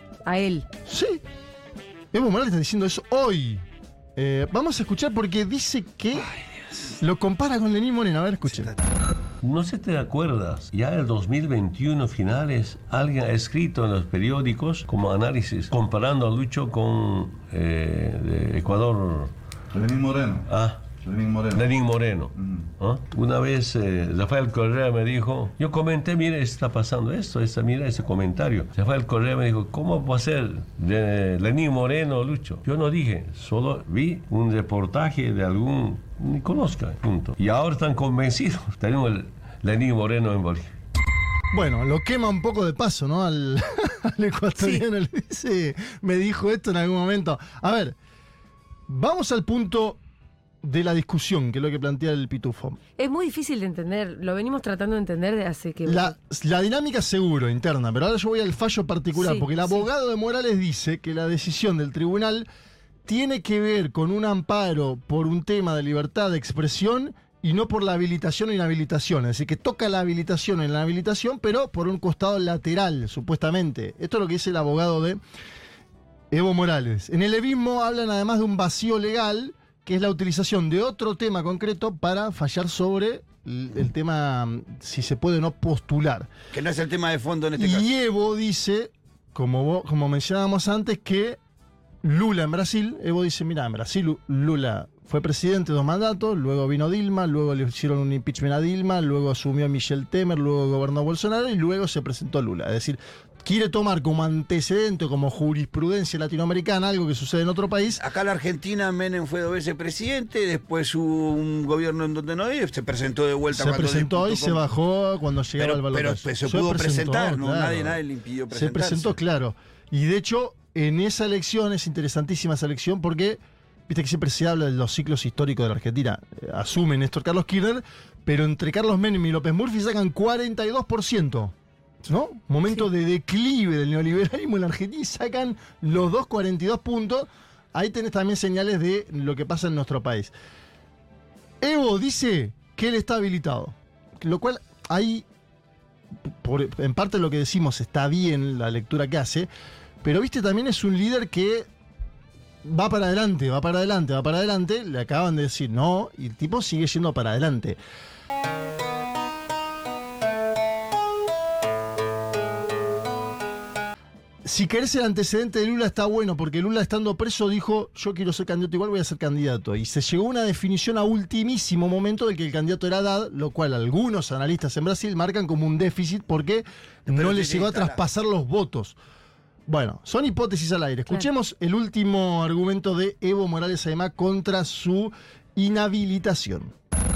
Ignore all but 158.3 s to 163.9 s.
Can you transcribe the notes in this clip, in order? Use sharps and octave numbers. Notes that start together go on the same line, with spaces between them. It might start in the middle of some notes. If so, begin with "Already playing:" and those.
Already playing: C#4
D#3
B3
D#4
D#4
B3
A3
A3
G#4
E4
A2
A2
G#3
A2
B3
G#3
G#3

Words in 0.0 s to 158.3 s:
A él. Sí. Evo Morales está diciendo eso hoy. Eh, vamos a escuchar porque dice que lo compara con Lenín Moreno. A ver, escuchen. No sé si te acuerdas, ya en el 2021 finales, alguien ha escrito en los periódicos como análisis comparando a Lucho con eh, de Ecuador. Lenín Moreno. Ah, Lenín Moreno. Lenín Moreno. ¿Ah? Una vez eh, Rafael Correa me dijo, yo comenté, mire, está pasando esto, esta, mira ese comentario. Rafael Correa me dijo, ¿cómo va a ser de Lenín Moreno, Lucho? Yo no dije, solo vi un reportaje de algún, ni conozca, punto. Y ahora están convencidos, tenemos el Lenín Moreno en Bolivia. Bueno, lo quema un poco de paso, ¿no? Al, al ecuatoriano le dice, me dijo esto en algún momento. A ver, vamos al punto de la discusión, que es lo que plantea el pitufo. Es muy difícil de entender. Lo venimos tratando de entender de hace que. La, la dinámica seguro, interna, pero ahora yo voy al fallo particular, Sí, porque el sí. abogado de Morales dice que la decisión del tribunal tiene que ver con un amparo por un tema de libertad de expresión y no por la habilitación o inhabilitación. Es decir, que toca la habilitación en la habilitación, pero por un costado lateral, supuestamente. Esto es lo que dice el abogado de Evo Morales. En el levismo hablan además de un vacío legal, que es la utilización de otro tema concreto para fallar sobre el, el tema mm, si se puede o no postular. Que no es el tema de fondo en este caso. Y Evo dice, como, vos- como mencionábamos antes, que Lula en Brasil, Evo dice, mira, en Brasil Lu- Lula fue presidente dos mandatos, luego vino Dilma, luego le hicieron un impeachment a Dilma, luego asumió Michel Temer, luego gobernó Bolsonaro y luego se presentó Lula. Es decir, quiere tomar como antecedente, como jurisprudencia latinoamericana, algo que sucede en otro país, Acá en la Argentina Menem fue dos veces presidente, después hubo un gobierno en donde no y se presentó de vuelta se cuando presentó y se bajó cuando llegaba Pero- al balotaje. pero se pudo presentar, ¿no? Nadie- nadie le impidió Se presentarse. presentó, claro. Y de hecho, en esa elección, es interesantísima esa elección porque viste que siempre se habla de los ciclos históricos de la Argentina, eh, asume Néstor Carlos Kirchner, pero entre Carlos Menem y López Murphy sacan 42%. ¿No? Momento de declive del neoliberalismo en la Argentina y sacan los dos 42 puntos. Ahí tenés también señales de lo que pasa en nuestro país. Evo dice que él está habilitado. Lo cual ahí, por- en parte lo que decimos está bien la lectura que hace, pero viste también es un líder que va para adelante, va para adelante, va para adelante. Le acaban de decir no y el tipo sigue yendo para adelante.